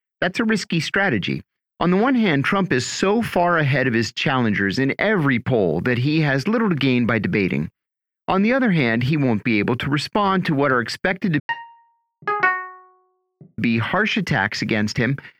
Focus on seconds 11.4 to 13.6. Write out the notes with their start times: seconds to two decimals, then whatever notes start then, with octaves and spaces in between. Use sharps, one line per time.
11.49 A#5
12.28 G#4
12.43 F#4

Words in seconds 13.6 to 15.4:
be harsh attacks against him